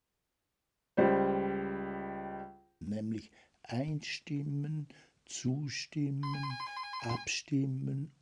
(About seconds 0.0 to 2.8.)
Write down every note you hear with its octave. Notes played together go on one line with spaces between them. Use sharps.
C#2 G3 C5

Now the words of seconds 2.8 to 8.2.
nämlich einstimmen, zustimmen, abstimmen